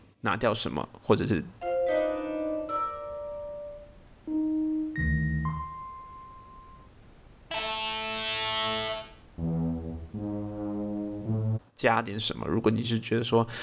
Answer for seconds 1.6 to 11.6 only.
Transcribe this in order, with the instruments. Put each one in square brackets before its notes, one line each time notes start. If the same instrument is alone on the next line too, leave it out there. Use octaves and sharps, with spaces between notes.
[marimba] F4 C5 F5
[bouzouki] D4 D#4 B4
[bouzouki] A#4 D5 [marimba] E6
[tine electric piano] D#4
D2 D#3 A#6
C6
[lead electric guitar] E4 A4
[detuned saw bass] E2
G#2
A2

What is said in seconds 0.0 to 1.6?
拿掉什么，或者是